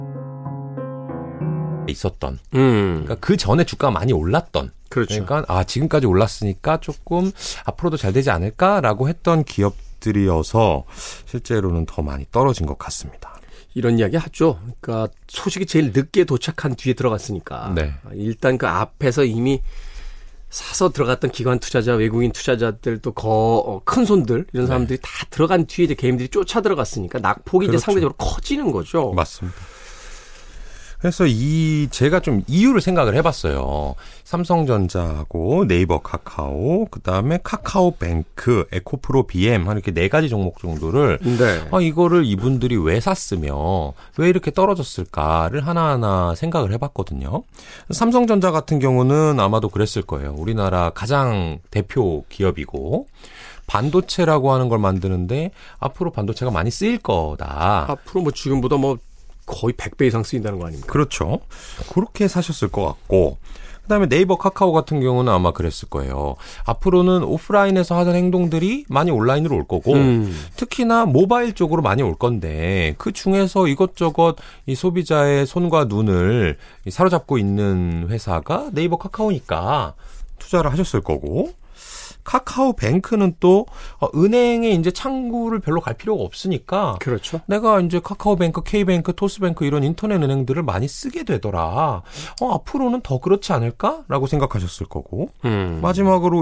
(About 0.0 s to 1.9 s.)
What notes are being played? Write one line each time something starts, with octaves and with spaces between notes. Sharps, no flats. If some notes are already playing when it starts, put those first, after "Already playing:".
Already playing: C#3 C4
C4
C#3
C4
E2
D#3 F#3
F#3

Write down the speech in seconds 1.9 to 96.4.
있었던 음. 그러니까 그 전에 주가가 많이 올랐던 그렇죠. 그러니까 아 지금까지 올랐으니까 조금 앞으로도 잘 되지 않을까라고 했던 기업들이어서 실제로는 더 많이 떨어진 것 같습니다. 이런 이야기 하죠. 그러니까 소식이 제일 늦게 도착한 뒤에 들어갔으니까. 네. 일단 그 앞에서 이미 사서 들어갔던 기관 투자자, 외국인 투자자들 또 거, 큰 손들 이런 사람들이 다 들어간 뒤에 이제 개인들이 쫓아 들어갔으니까 낙폭이 이제 그렇죠. 상대적으로 커지는 거죠. 맞습니다. 그래서 이 제가 좀 이유를 생각을 해봤어요. 삼성전자하고 네이버 카카오, 그 다음에 카카오뱅크, 에코프로 BM 한 이렇게 네 가지 종목 정도를 네. 아 이거를 이분들이 왜 샀으며 왜 이렇게 떨어졌을까를 하나하나 생각을 해봤거든요. 삼성전자 같은 경우는 아마도 그랬을 거예요. 우리나라 가장 대표 기업이고 반도체라고 하는 걸 만드는데 앞으로 반도체가 많이 쓰일 거다. 앞으로 뭐 지금보다 뭐 거의 100배 이상 쓰인다는 거 아닙니까? 그렇죠. 그렇게 사셨을 것 같고. 그다음에 네이버 카카오 같은 경우는 아마 그랬을 거예요. 앞으로는 오프라인에서 하던 행동들이 많이 온라인으로 올 거고 음. 특히나 모바일 쪽으로 많이 올 건데 그 중에서 이것저것 이 소비자의 손과 눈을 이 사로잡고 있는 회사가 네이버 카카오니까 투자를 하셨을 거고 카카오뱅크는 또 어, 은행에 이제 창구를 별로 갈 필요가 없으니까 그렇죠. 내가 이제 카카오뱅크, K뱅크, 토스뱅크 이런 인터넷 은행들을 많이 쓰게 되더라. 어, 앞으로는 더 그렇지 않을까라고 생각하셨을 거고. 음. 마지막으로